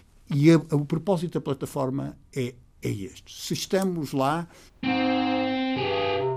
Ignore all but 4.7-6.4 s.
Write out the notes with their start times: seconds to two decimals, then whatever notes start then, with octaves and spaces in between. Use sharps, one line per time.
4.84 G#2 C4
5.77 G2 G4 G#4
6.18 C3